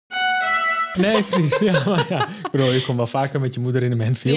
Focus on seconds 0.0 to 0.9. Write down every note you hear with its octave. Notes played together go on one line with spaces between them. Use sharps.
F#5
E5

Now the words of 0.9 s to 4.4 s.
Nee, precies. Ja, maar ja. Ik bedoel, je komt wel vaker met je moeder in de Manfield.